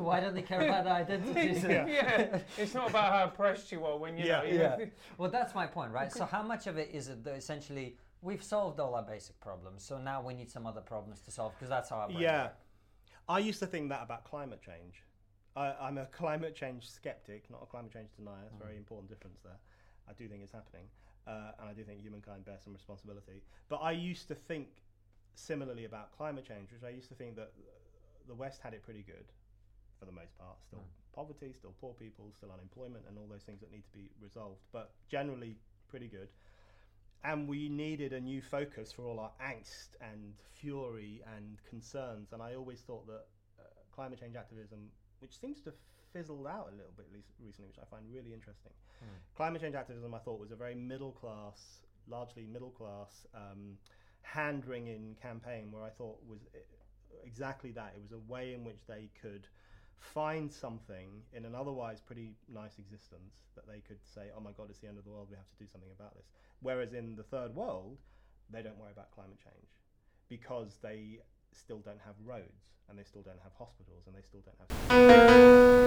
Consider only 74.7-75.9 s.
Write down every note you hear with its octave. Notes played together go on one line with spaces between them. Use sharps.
B3
A#3
B3